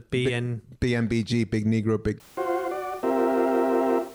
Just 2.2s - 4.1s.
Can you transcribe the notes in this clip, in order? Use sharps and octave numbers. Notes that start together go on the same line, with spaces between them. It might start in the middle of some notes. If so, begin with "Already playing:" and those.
F4 F#4 C5
F#4 D5
C4 F4 G4 A#4 E5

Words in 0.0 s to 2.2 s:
B and. BNBG, big Negro, big